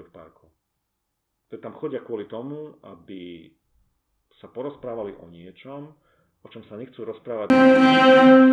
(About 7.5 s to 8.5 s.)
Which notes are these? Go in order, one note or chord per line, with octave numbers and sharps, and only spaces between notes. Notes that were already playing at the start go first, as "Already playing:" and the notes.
Already playing: C4
C4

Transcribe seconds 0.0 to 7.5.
v parku. To tam chodia kvôli tomu, aby sa porozprávali o niečom, o čom sa nechcú rozprávať